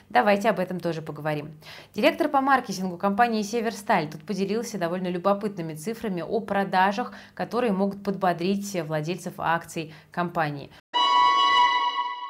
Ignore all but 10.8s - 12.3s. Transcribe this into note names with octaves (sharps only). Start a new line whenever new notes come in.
B5 C#6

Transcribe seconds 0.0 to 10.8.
Давайте об этом тоже поговорим. Директор по маркетингу компании «Северсталь» тут поделился довольно любопытными цифрами о продажах, которые могут подбодрить владельцев акций компании.